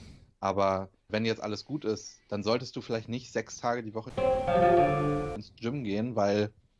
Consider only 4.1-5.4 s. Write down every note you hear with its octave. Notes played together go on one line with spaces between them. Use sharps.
C4
F3
G3
F3
D3